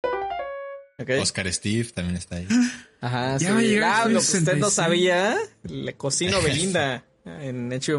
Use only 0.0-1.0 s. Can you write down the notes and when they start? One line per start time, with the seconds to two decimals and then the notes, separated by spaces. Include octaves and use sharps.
0.04 B4
0.13 G4
0.21 G5
0.30 F5
0.39 C#5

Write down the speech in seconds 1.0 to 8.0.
Oscar Steve también está ahí. Ajá, Ya sí. va a Ah, lo que usted no 65. sabía, le cocino Belinda en HBO